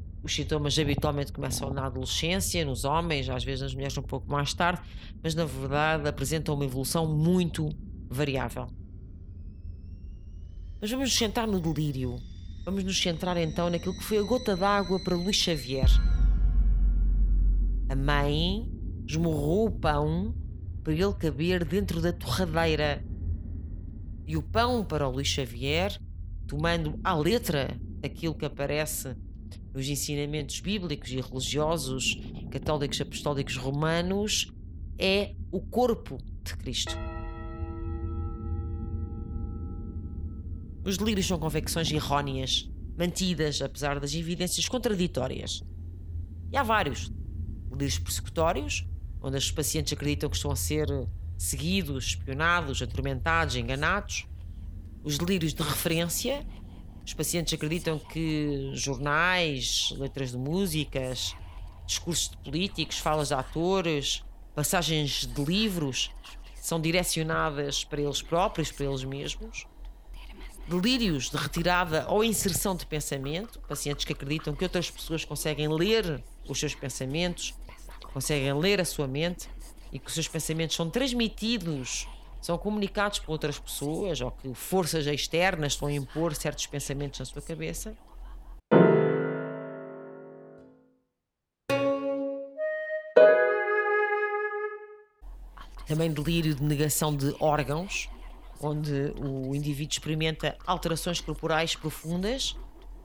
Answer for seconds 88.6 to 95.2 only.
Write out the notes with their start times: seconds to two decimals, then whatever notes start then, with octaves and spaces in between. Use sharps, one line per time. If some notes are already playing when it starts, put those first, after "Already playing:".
88.71 C3 D#3 F3 F#3 A3 B4
91.70 C#4
92.57 D#5
93.16 F#4 G#4 B4 D#5